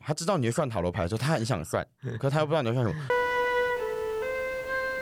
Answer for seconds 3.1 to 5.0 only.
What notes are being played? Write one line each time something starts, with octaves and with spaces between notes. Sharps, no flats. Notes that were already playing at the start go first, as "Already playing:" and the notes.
Already playing: B4
A4
C5
C5